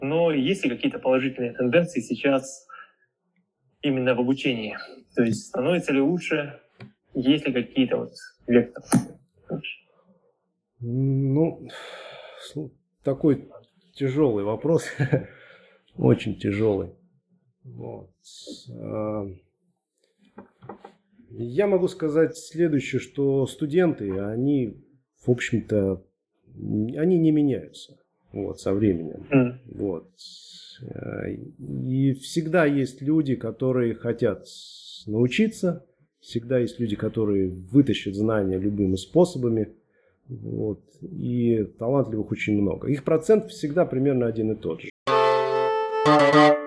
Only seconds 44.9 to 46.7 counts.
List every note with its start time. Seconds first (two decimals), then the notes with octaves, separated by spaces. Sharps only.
45.07 C3 A4
45.50 A4
45.92 A4
46.06 D3
46.19 C#3
46.33 D3